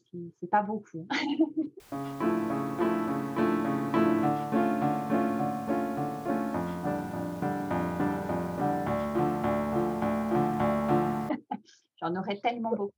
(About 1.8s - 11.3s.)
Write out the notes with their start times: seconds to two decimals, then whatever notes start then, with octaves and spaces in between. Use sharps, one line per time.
1.92 C#3
2.20 F3 A3 E4
2.50 C#3
2.79 F3 A3 E4
3.07 C#3
3.36 F3 A3 E4
3.65 C#3
3.94 F3 A3 E4
4.23 D3
4.52 A3 C#4 F4
4.82 D3
5.10 A3 C#4 F4
5.39 D3
5.68 A3 C#4 F4
5.97 D3
6.25 A3 C#4 F4
6.54 F2
6.83 D3 G3 D4
7.13 F2
7.42 D3 G3 D4
7.71 F2
7.99 D3 G3 D4
8.29 F2
8.58 D3 G3 D4
8.86 D2
9.15 D3 F3
9.44 D2
9.72 D3 F3
10.02 D2
10.31 D3 F3
10.60 D2
10.89 D3 F3